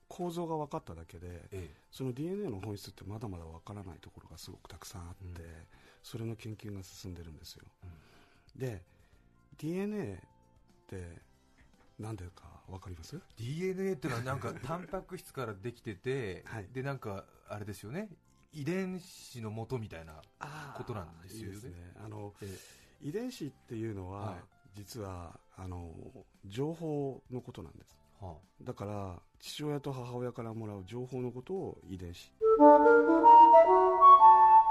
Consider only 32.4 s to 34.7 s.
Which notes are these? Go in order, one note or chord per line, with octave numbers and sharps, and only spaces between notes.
A4
D4
A#4
E4
A#5
E5
F#4
C#6
A5